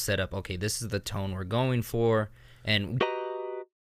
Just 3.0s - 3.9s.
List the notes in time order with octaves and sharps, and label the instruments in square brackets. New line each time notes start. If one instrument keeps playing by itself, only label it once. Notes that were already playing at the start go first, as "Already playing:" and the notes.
[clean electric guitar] F#4 G4 B4 D#5 A#5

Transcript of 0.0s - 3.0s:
set up. Okay, this is the tone we're going for, and